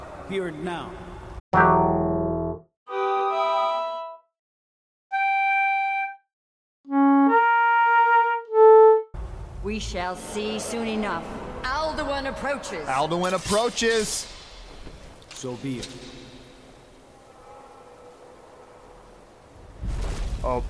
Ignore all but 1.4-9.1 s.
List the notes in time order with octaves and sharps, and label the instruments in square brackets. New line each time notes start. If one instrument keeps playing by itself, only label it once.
[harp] E1 [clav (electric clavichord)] F#3 G4
[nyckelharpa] G4 B4 [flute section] G5 D#6
[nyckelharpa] E5 B5
[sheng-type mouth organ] G5
[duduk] C#4
A#4
A4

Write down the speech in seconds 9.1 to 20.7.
We shall see soon enough. Alduin approaches. Alduin approaches. So be it. Oh,